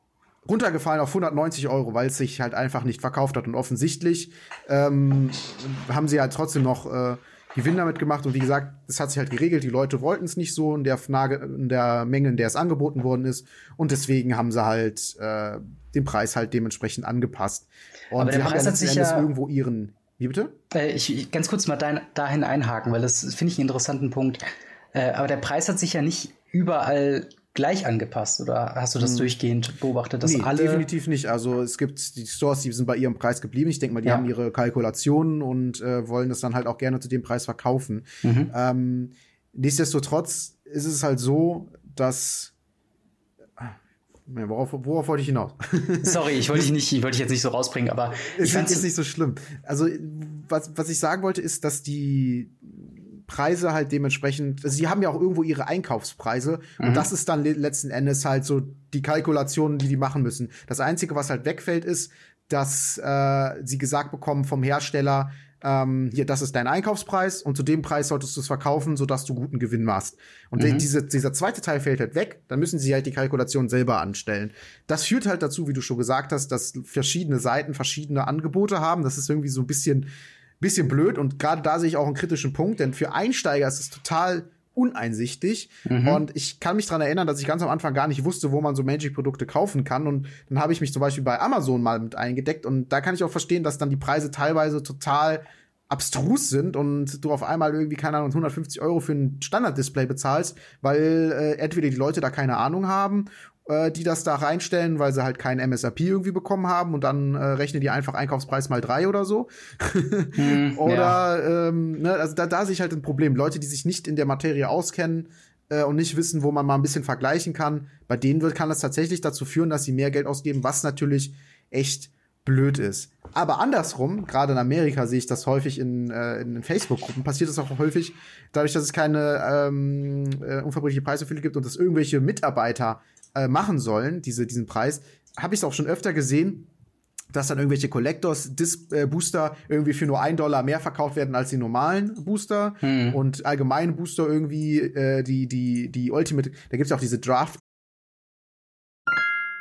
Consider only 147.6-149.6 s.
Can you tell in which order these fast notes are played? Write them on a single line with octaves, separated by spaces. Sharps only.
F6 C7 G#6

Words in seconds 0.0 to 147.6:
runtergefallen auf 190 Euro, weil es sich halt einfach nicht verkauft hat und offensichtlich ähm, haben sie halt trotzdem noch äh, Gewinn damit gemacht und wie gesagt, das hat sich halt geregelt, die Leute wollten es nicht so in der, in der Menge, in der es angeboten worden ist und deswegen haben sie halt äh, den Preis halt dementsprechend angepasst. Und Aber der Preis haben hat sich ja irgendwo ihren wie bitte? Äh, ich, ich ganz kurz mal dein, dahin einhaken, weil das finde ich einen interessanten Punkt. Äh, aber der Preis hat sich ja nicht überall gleich angepasst oder hast du das hm. durchgehend beobachtet, dass nee, alle definitiv nicht. Also es gibt die Stores, die sind bei ihrem Preis geblieben. Ich denke mal, die ja. haben ihre Kalkulationen und äh, wollen das dann halt auch gerne zu dem Preis verkaufen. Mhm. Ähm, nichtsdestotrotz ist es halt so, dass ja, worauf, worauf wollte ich hinaus? Sorry, ich wollte dich nicht, ich wollte dich jetzt nicht so rausbringen, aber ich es nicht so schlimm. Also was, was ich sagen wollte, ist, dass die Preise halt dementsprechend, also sie haben ja auch irgendwo ihre Einkaufspreise mhm. und das ist dann letzten Endes halt so die Kalkulationen, die die machen müssen. Das einzige, was halt wegfällt, ist, dass äh, sie gesagt bekommen vom Hersteller, ähm, hier, das ist dein Einkaufspreis und zu dem Preis solltest du es verkaufen, sodass du guten Gewinn machst. Und mhm. diese, dieser zweite Teil fällt halt weg, dann müssen sie halt die Kalkulation selber anstellen. Das führt halt dazu, wie du schon gesagt hast, dass verschiedene Seiten verschiedene Angebote haben. Das ist irgendwie so ein bisschen, bisschen blöd und gerade da sehe ich auch einen kritischen Punkt, denn für Einsteiger ist es total uneinsichtig. Mhm. Und ich kann mich dran erinnern, dass ich ganz am Anfang gar nicht wusste, wo man so Magic-Produkte kaufen kann. Und dann habe ich mich zum Beispiel bei Amazon mal mit eingedeckt. Und da kann ich auch verstehen, dass dann die Preise teilweise total abstrus sind und du auf einmal irgendwie, keine Ahnung, 150 Euro für ein Standard-Display bezahlst, weil äh, entweder die Leute da keine Ahnung haben äh, die das da reinstellen, weil sie halt kein MSRP irgendwie bekommen haben und dann äh, rechnen die einfach Einkaufspreis mal drei oder so. hm, oder ja. ähm, ne, also da, da sehe ich halt ein Problem. Leute, die sich nicht in der Materie auskennen äh, und nicht wissen, wo man mal ein bisschen vergleichen kann, bei denen wird, kann das tatsächlich dazu führen, dass sie mehr Geld ausgeben, was natürlich echt blöd ist. Aber andersrum, gerade in Amerika sehe ich das häufig in, äh, in Facebook-Gruppen, passiert das auch häufig, dadurch, dass es keine ähm, äh, unverbindliche Preisempfehlung gibt und dass irgendwelche Mitarbeiter äh, machen sollen, diese, diesen Preis, habe ich es auch schon öfter gesehen, dass dann irgendwelche Collectors Dis äh, Booster irgendwie für nur ein Dollar mehr verkauft werden als die normalen Booster hm. und allgemeine Booster irgendwie äh, die die die Ultimate da gibt's ja auch diese Draft